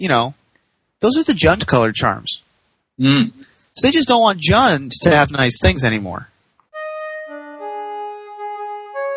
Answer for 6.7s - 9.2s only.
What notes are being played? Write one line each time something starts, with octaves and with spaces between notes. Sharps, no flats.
D#5
D4
G#4
G#4
G#4
C#5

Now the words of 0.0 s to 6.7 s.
you know those are the Jund colored charms, Mm. so they just don't want Jund to have nice things anymore.